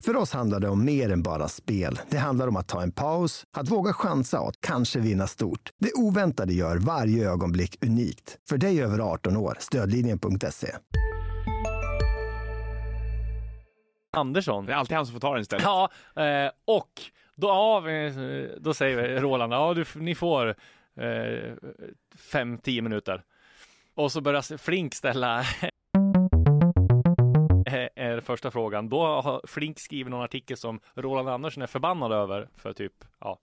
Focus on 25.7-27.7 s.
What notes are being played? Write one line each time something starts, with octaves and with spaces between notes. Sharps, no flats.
G3
F#3
E2
D3
F3
F#2
B2
F3
B2
D#3
F#2